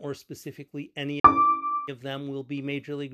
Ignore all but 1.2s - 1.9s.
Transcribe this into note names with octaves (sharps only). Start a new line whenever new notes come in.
D6